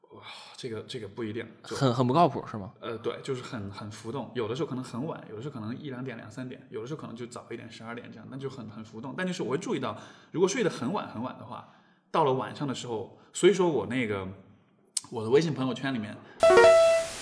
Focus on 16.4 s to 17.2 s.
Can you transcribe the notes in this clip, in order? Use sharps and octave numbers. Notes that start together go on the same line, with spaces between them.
E5
F#4
A#4
E5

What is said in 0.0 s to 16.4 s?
这个这个不一定，很很不靠谱是吗？呃，对，就是很很浮动，有的时候可能很晚，有的时候可能一两点、两三点，有的时候可能就早一点，十二点这样，那就很很浮动。但就是我会注意到，如果睡得很晚很晚的话，到了晚上的时候，所以说我那个我的微信朋友圈里面，